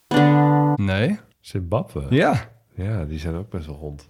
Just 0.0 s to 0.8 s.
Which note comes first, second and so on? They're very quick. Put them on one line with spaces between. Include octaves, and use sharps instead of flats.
B3 D4 D3